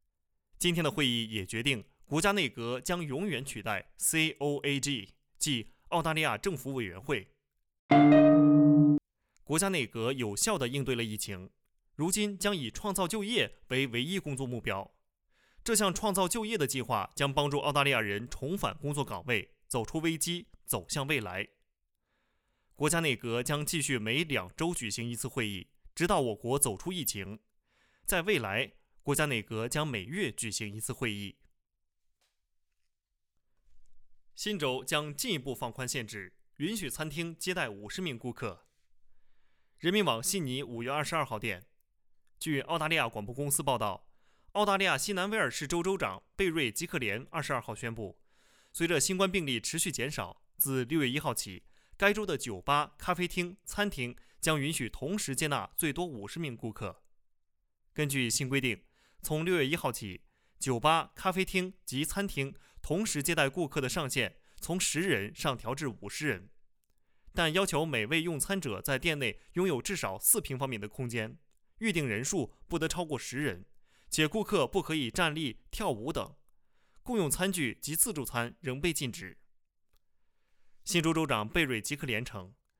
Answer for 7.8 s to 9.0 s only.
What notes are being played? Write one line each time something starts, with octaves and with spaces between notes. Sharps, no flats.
D3 F5
D#5
D#3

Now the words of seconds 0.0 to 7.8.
今天的会议也决定，国家内阁将永远取代 COAG，即澳大利亚政府委员会。